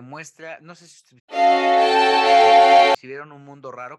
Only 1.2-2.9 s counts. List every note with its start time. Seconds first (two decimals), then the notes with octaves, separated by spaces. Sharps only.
1.33 C#4 F#4 A4 D#5 F5
1.79 G5 A5
2.25 F5 G5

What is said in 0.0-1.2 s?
muestra, no sé si,